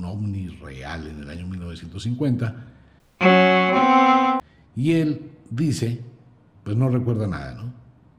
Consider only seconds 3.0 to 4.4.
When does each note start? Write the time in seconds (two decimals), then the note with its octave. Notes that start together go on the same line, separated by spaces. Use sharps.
3.20 F#3 C#4
3.72 B3 C4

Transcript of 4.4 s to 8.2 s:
Y él dice, pues no recuerda nada, ¿no?